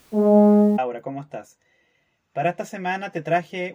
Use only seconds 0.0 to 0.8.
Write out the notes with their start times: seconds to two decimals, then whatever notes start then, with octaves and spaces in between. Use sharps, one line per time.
0.13 G#3